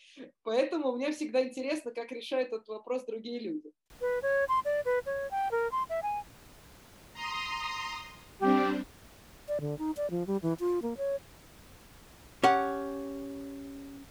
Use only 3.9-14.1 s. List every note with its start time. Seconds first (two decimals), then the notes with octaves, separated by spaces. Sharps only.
4.01 B4
4.22 C#5
4.49 C6
4.65 D5
4.85 B4
5.06 C#5
5.31 G5
5.51 A#4
5.72 C6
5.90 E5
6.03 G#5
7.14 A#5 C6 D#6
8.40 G3 C4 D4 G4
9.48 D5
9.61 D3
9.79 D#4
9.97 D5
10.11 F3
10.27 G3
10.42 E3
10.60 F4
10.82 A#3
10.97 C#5
12.44 C#4 G4 F#5